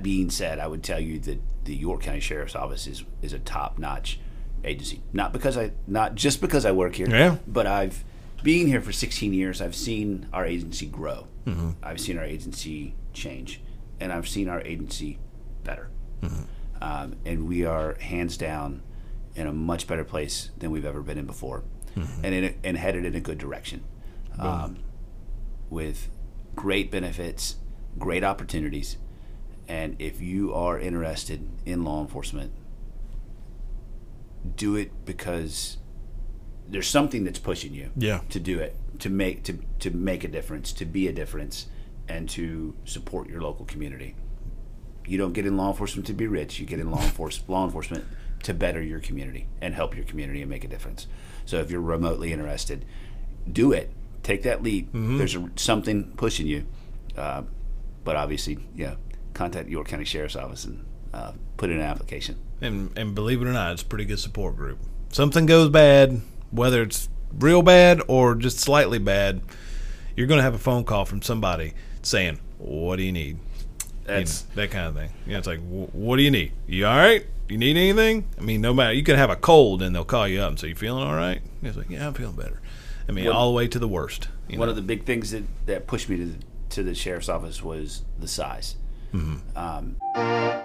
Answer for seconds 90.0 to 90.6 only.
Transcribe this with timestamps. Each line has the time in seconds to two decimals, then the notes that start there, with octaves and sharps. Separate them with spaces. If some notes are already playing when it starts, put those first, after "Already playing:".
Already playing: G5
90.14 A#2 A#3 D4 F4
90.41 D5